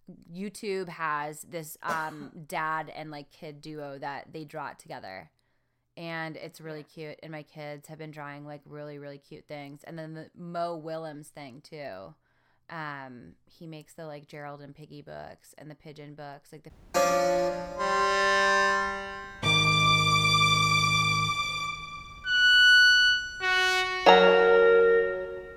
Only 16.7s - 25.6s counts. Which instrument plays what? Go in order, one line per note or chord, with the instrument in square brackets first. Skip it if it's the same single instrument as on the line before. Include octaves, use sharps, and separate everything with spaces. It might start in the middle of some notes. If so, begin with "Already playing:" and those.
[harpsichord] F3 C#4 D4
[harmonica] G3 C6
[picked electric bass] G#1 D#3 [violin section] D6
[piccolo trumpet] F#6
F#4
[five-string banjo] F#3 A#5 [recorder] A#4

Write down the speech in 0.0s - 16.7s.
YouTube has this um, dad and like kid duo that they draw it together. And it's really cute. And my kids have been drawing like really, really cute things. And then the Mo Willems thing too. Um, he makes the like Gerald and Piggie books and the pigeon books, like the